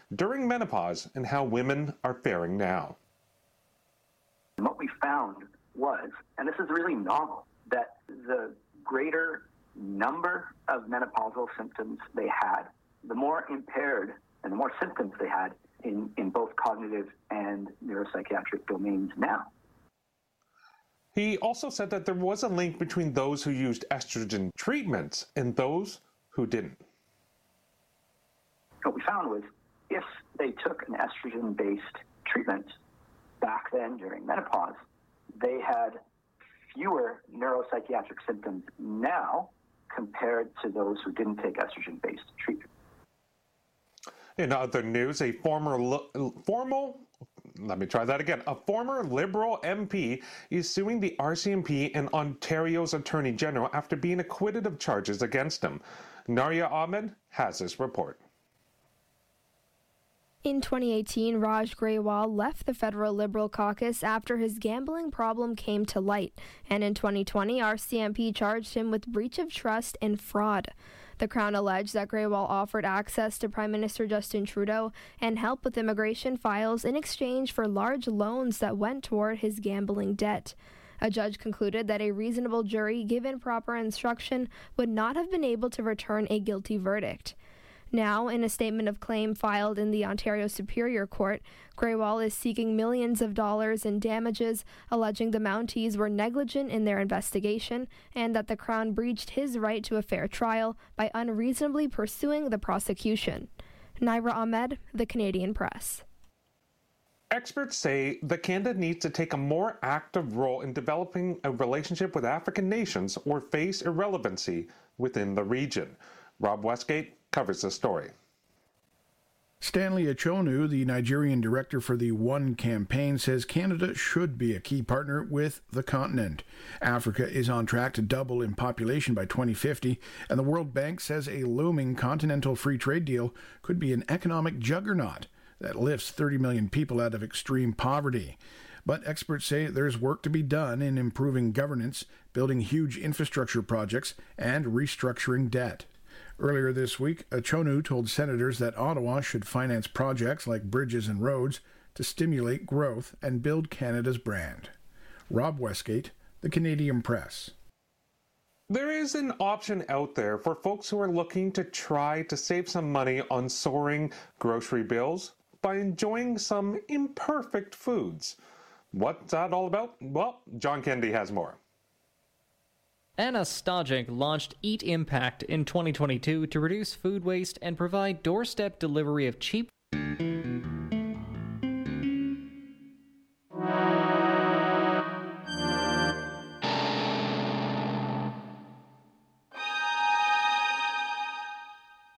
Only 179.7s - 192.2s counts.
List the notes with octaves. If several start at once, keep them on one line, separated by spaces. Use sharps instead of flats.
D2
E3
B2
D#2
A3
D1
A1
C4
D2
C#4
E3 F#3 D#4 E4 F#4
D#2 F3 D4 G6
C3 G#3 A3 C#4 D4 A#4
G#5 A#5 D#6 G6